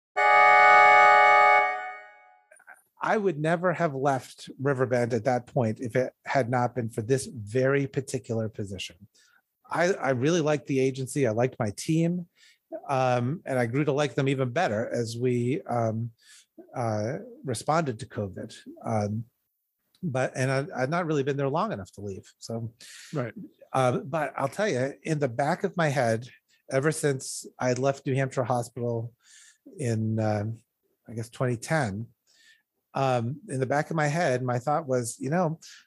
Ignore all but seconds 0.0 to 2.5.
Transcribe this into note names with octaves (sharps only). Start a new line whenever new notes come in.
G#4 D5 D#5 F#5 F#6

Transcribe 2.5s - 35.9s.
I would never have left Riverbend at that point if it had not been for this very particular position. I, I really liked the agency. I liked my team, um, and I grew to like them even better as we um, uh, responded to COVID. Um, but and I, I'd not really been there long enough to leave. So, right. uh, but I'll tell you, in the back of my head, ever since I left New Hampshire Hospital in, um, I guess, 2010, um, in the back of my head, my thought was, you know,